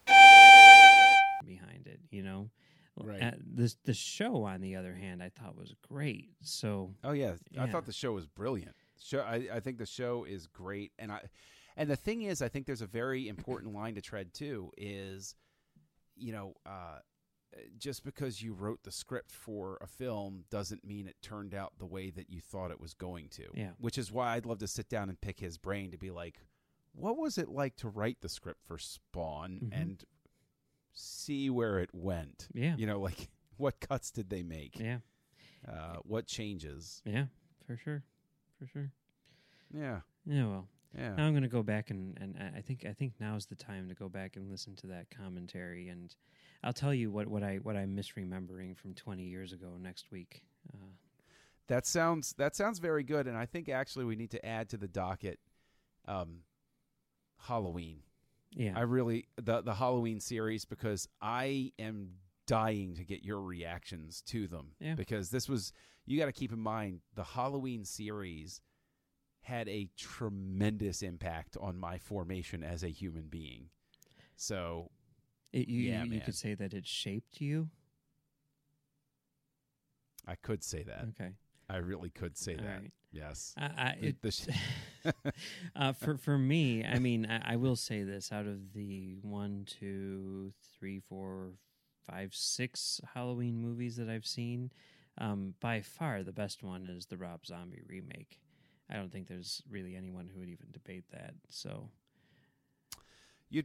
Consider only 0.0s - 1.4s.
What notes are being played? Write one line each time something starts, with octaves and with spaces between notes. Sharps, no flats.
G5